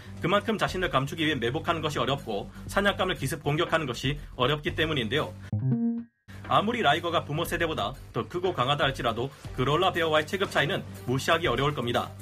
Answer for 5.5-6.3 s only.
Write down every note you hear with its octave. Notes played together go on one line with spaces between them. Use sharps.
G#2
C3
A#3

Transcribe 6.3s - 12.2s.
아무리 라이거가 부모 세대보다 더 크고 강하다 할지라도 grolar bear와의 체급 차이는 무시하기 어려울 겁니다.